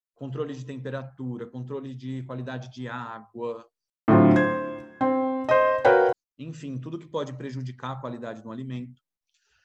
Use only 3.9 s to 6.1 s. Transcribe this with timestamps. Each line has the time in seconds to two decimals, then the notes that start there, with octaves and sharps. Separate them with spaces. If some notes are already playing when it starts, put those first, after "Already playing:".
4.08 A2 D3 F#3 C4 F4
4.36 C5 G#6
5.01 C4
5.49 C5 D#5
5.85 F#4 A#4 B4 C#5 F5 G5